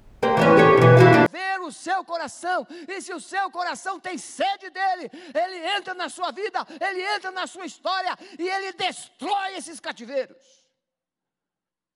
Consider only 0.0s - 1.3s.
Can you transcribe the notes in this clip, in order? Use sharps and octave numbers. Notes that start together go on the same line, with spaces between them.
A#3 G4 C5
E3 B3 C#4
G4 A4 C#5
B2 E3
E4 F#4 F5
A#3 D4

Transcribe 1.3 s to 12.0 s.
ver o seu coração, e se o seu coração tem sede dele, ele entra na sua vida, ele entra na sua história e ele destrói esses cativeiros.